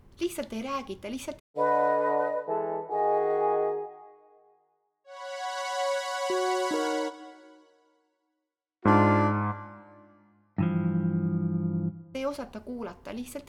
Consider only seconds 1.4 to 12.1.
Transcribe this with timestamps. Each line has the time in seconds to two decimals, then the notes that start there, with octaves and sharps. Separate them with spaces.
1.57 D3 B4 D#5
2.48 E3 G#3 A4
2.90 D#3 F#4 G#4 D#5
5.04 C#5 F#5 B5
6.30 F#4
6.71 D#4 A#4
8.85 G#2 D4 F4
10.58 G2 E3 F3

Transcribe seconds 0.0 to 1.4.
lihtsalt ei räägita, lihtsalt